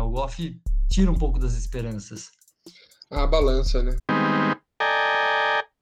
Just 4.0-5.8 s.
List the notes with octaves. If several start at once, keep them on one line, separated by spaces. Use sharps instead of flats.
D#3 G3 G#3 B3 C4 D#4
A4 D5 D#5 G5 G#5 A#5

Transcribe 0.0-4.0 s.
O Goff tira um pouco das esperanças. A balança, né?